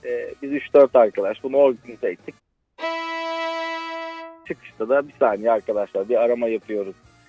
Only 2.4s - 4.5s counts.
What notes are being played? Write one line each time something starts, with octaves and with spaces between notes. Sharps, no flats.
E4 E5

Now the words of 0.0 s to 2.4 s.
E, biz 3-4 arkadaş bunu organize ettik.